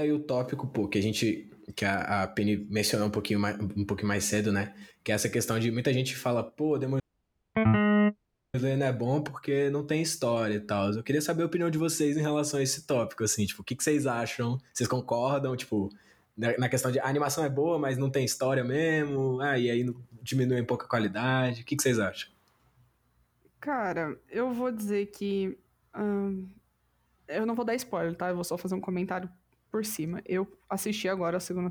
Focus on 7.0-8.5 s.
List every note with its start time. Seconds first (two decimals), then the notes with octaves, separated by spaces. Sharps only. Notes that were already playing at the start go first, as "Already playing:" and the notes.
7.57 A3
7.65 A2
7.74 G#3